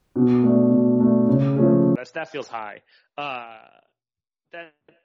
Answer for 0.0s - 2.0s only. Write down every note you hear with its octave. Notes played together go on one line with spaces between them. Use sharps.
B2
A3 D4
B2
A3 D4
C#3
F3 A3 C#4 G#4